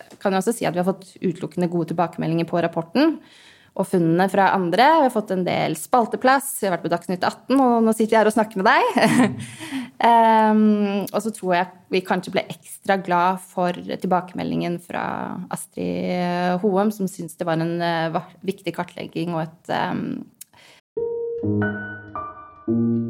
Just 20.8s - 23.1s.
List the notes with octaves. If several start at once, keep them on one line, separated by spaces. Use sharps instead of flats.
A#4
G#2
F#6
D6
A#2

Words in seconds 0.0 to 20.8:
kan jeg også si at vi har fått utelukkende gode tilbakemeldinger på rapporten og funnene fra andre. Vi har fått en del spalteplass, vi har vært på Dagsnytt 18, og nå sitter jeg her og snakker med deg. um, og så tror jeg vi kanskje ble ekstra glad for tilbakemeldingen fra Astrid Hoem, som syntes det var en uh, viktig kartlegging og et um,